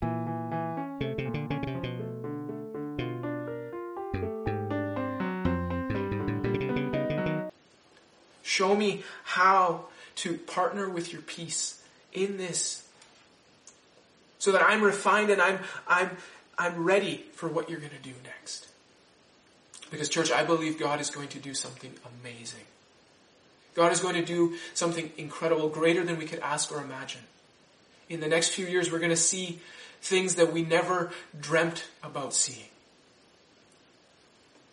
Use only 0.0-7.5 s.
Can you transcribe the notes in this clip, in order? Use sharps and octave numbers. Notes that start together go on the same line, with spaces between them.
A#2 E3
E3
E3
C#4
C3 A3
C3
A#2
D3
D3 C#4
C#3
C3
F3
B2
A3
D3
A3
D3
B2 F4
D4
A#4
F4
G4
F#2
A3
G#2 G4
D4
C4
F#3
F2 C4
C4
G#2
G2 G3
G#2
D3
A2
A#2 G3
C#3
C3
B3
C#3
C#3 D#4
D3
F#3
D#3